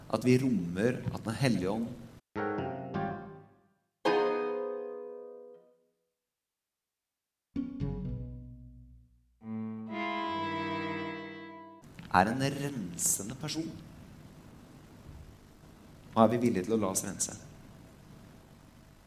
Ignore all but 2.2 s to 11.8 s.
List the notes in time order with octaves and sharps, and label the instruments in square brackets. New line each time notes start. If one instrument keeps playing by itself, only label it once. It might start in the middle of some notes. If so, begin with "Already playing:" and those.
[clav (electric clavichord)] G#2 A4 A#4 C#5 F#5 G5
F#2 C3 F3
G#1 G3 F4 G4 C#5 D5
[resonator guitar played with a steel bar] F3 B3 D#4 G#4 C5
[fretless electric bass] B3 C#4
G1 C#3 F#3
A#1 B2
[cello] A2
[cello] G#3 F4 [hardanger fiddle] E4
[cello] G2 D#3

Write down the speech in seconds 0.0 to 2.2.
at vi rommer at Den hellige ånd